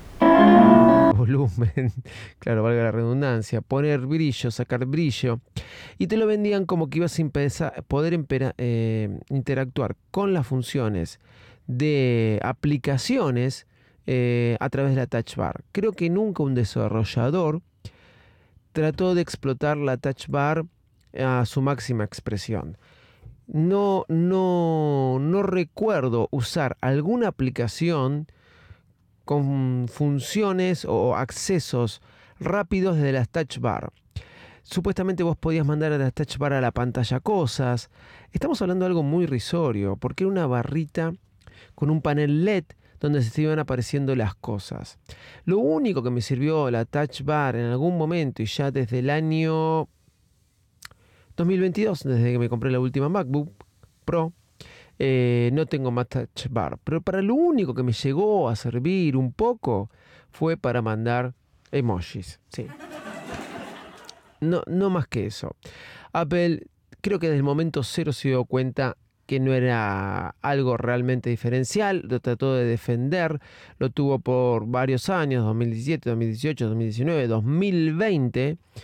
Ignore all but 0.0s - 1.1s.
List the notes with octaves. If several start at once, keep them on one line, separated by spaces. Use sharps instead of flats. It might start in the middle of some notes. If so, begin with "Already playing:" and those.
C#4 E4
G#3 F4
F4
A#2 E4
C2
C#4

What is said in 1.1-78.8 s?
volumen, claro, valga la redundancia, poner brillo, sacar brillo. Y te lo vendían como que ibas a poder eh, interactuar con las funciones de aplicaciones eh, a través de la touch bar. Creo que nunca un desarrollador trató de explotar la touch bar a su máxima expresión no, no, no recuerdo usar alguna aplicación con funciones o accesos rápidos de las touch bar. Supuestamente vos podías mandar a la touch bar a la pantalla cosas. Estamos hablando de algo muy risorio, porque era una barrita con un panel LED donde se iban apareciendo las cosas. Lo único que me sirvió la touch bar en algún momento y ya desde el año 2022, desde que me compré la última MacBook Pro, eh, no tengo más touch bar. Pero para lo único que me llegó a servir un poco fue para mandar emojis. Sí. No, no más que eso. Apple creo que desde el momento cero se dio cuenta que no era algo realmente diferencial, lo trató de defender, lo tuvo por varios años, 2017, 2018, 2019, 2020,